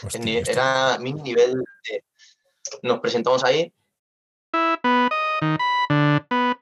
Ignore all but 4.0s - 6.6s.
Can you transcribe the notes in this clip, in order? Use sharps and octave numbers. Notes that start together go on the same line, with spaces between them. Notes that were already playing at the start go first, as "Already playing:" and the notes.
E4
B3
D#5
D#3
B5
D3
B3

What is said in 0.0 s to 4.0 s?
Era mi nivel de, nos presentamos ahí,